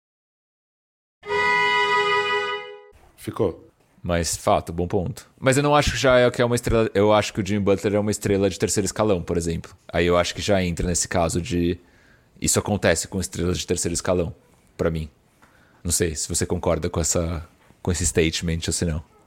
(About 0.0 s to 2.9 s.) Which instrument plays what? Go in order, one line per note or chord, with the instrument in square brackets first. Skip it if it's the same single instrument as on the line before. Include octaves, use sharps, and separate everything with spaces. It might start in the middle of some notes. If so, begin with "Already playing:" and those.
[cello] G#4 B4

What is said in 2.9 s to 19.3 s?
Ficou. Mas fato, bom ponto. Mas eu não acho que já é que é uma estrela. Eu acho que o Jimmy Butler é uma estrela de terceiro escalão, por exemplo. Aí eu acho que já entra nesse caso de isso acontece com estrelas de terceiro escalão, para mim. Não sei se você concorda com essa com esse statement ou se não.